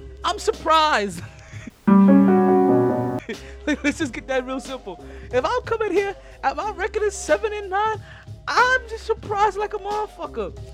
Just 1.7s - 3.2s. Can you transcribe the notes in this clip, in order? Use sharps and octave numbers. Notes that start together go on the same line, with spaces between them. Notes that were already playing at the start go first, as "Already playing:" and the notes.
G3
C#4
F#4
F#4
B2
B2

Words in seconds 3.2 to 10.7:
Let's just get that real simple. If I'm coming here and my record is seven and nine, I'm just surprised like a motherfucker.